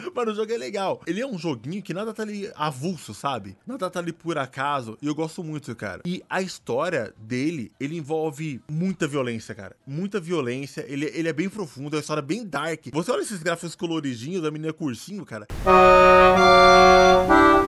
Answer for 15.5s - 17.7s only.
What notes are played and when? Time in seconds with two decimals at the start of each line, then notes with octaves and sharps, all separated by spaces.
15.66 F#3 D#5
16.35 F#3 F5 D6
17.29 D4 E4 G4